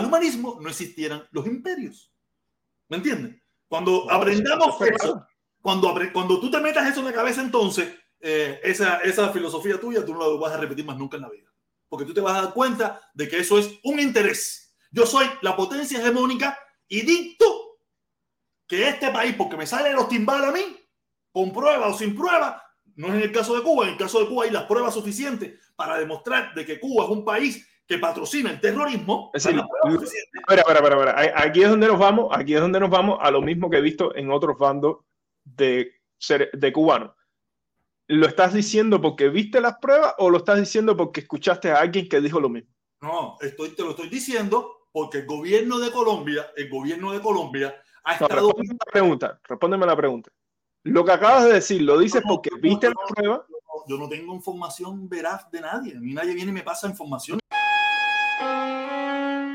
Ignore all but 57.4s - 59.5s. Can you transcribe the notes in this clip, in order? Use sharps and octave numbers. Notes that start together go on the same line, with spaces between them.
G#5
C4
C#4